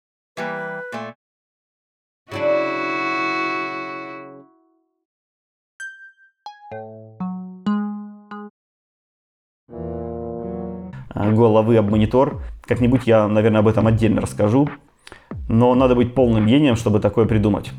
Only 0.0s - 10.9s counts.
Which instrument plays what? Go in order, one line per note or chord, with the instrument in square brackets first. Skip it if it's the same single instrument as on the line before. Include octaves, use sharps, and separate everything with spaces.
[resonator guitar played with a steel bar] E3 G3 A#3 [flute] B4
[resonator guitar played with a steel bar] A#2 A3
[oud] C#3 F#3 D4 [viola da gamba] E4 F#4
[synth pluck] G6
G#5
A2
F#3
G#3
G#3
[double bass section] E2 E3 [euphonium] A#2
[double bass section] E2 F#3